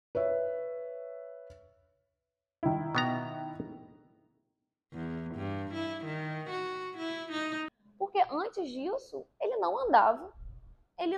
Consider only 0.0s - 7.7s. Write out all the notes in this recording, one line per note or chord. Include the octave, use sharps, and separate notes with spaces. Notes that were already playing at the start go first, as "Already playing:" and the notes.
B4 C#5 E5
D#3 E4
B2 B3 A#5
E2
G2
E4
D#3
F#4
E4
D#4